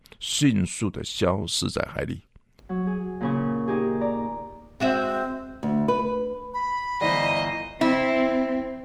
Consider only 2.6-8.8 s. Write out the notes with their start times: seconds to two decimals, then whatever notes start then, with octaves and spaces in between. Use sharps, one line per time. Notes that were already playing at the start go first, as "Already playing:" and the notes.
2.69 F#3
2.87 G#4
3.21 A#2 C#3 C#6
3.68 D#4 G4 G#4
4.01 D5 A#5
4.80 G#3 C4 F#4 E5
5.63 D2
5.88 B4
6.54 B5
7.01 G1 E3 C5 D5 D#5 A#5
7.81 C4 E4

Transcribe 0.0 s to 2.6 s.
迅速的消失在海里，